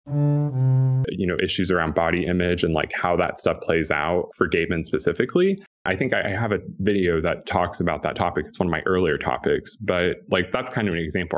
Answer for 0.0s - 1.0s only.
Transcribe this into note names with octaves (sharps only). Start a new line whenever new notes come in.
D3
C3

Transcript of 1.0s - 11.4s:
you know issues around body image and like how that stuff plays out for gay men specifically. I think I have a video that talks about that topic. It's one of my earlier topics, but like that's kind of an example,